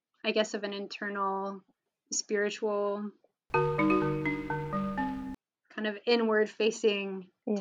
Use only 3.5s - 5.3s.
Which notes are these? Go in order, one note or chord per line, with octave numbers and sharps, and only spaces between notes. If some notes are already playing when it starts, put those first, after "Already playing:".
D3 F#4
G3 D#4
F#4
D3
D4
D3
G3
C4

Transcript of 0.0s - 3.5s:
I guess, of an internal, spiritual,